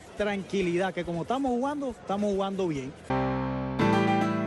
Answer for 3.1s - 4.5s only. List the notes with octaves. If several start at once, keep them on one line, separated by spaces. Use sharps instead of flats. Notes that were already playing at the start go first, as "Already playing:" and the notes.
Already playing: C2 C3 G3 C4 G5 G6
A2 E3 G3 A4 A5
G4 G5
G4 G5
E4 E5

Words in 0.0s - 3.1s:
tranquilidad, que como estamos jugando, estamos jugando bien.